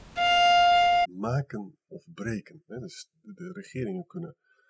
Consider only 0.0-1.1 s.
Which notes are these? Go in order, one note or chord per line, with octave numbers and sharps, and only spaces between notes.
F5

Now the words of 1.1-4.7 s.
maken of breken. Dus de regeringen kunnen